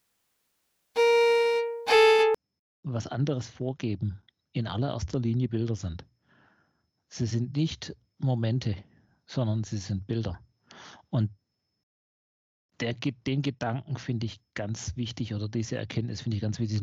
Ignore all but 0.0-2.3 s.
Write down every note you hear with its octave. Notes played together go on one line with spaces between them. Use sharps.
A#4
G#4 A4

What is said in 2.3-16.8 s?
was anderes vorgeben, in allererster Linie Bilder sind. Sie sind nicht Momente, sondern sie sind Bilder. Und der, den Gedanken finde ich ganz wichtig oder diese Erkenntnis finde ich ganz wichtig.